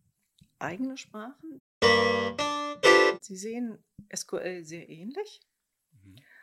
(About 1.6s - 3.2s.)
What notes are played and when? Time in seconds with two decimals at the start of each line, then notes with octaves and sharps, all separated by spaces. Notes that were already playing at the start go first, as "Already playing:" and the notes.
1.82 G2 A#3 B4
2.39 D4
2.83 D4 F4 G4 A4 B4 C5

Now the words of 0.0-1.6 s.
eigene Sprachen.